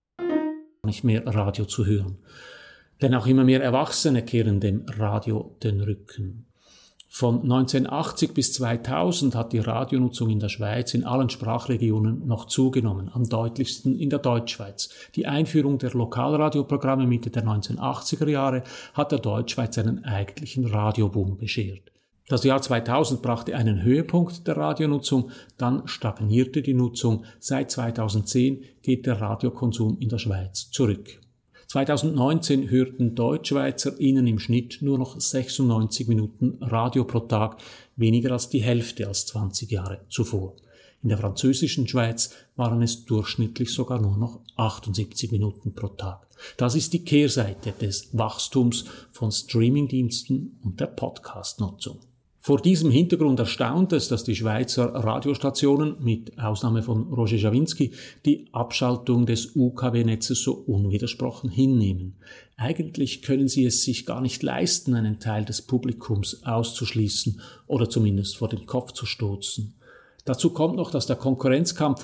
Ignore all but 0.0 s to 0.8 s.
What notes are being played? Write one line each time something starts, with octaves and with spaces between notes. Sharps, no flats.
F4
D#4